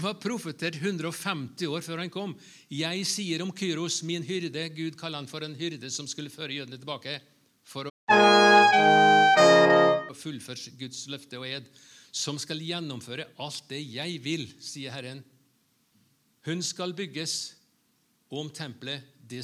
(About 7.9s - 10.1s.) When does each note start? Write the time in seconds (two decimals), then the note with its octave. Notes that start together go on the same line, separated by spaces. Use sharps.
8.09 A#2 G#3 G#5
8.72 D#3 G#3 G5
9.35 C#3 F3 A#3 D#5
9.68 D#5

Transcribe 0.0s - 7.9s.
var profetert 150 år før han kom. Jeg sier om Kyros, min hyrde Gud kaller han for en hyrde som skulle føre jødene tilbake for